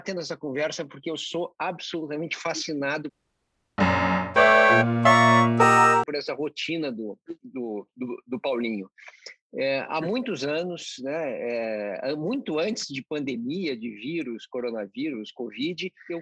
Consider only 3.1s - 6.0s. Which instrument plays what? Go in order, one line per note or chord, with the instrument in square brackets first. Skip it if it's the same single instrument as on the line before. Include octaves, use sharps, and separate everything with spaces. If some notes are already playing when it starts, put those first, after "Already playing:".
[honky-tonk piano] A#1 F#2
[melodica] A3 C#5 G5 [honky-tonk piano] B4 D5 E5
[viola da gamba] A#2 [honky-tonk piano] F4
[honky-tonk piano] C#5 E5 F5 [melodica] D5 [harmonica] A#5 C#6
[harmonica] G4 E6 [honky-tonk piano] A#4 F#5 A#5 [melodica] D#5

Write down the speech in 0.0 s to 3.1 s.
tendo essa conversa porque eu sou absolutamente fascinado